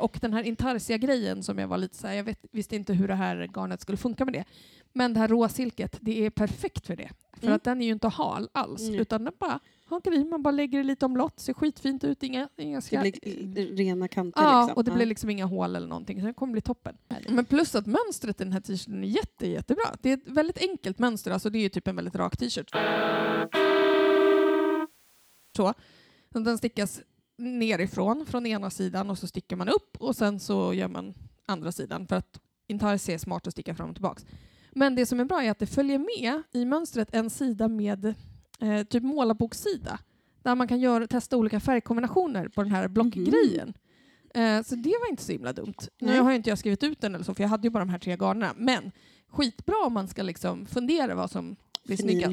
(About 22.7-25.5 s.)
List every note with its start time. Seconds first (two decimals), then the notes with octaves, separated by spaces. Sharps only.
22.75 E3 G#3 A3
23.54 D#4 E4 G4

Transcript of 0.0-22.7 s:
Och den här intarsia-grejen som jag var lite så här, jag vet, visste inte hur det här garnet skulle funka med det. Men det här råsilket, det är perfekt för det. För Mm. att den är ju inte hal alls, Nej. utan den bara hankar i, man bara lägger det lite omlott, ser skitfint ut, inga, inga Det ska... blir rena kanter. Ja, liksom. och det Ja. blir liksom inga hål eller någonting, så det kommer bli toppen. Men plus att mönstret i den här t-shirten är jätte, jättebra. Det är ett väldigt enkelt mönster, alltså det är ju typ en väldigt rak t-shirt.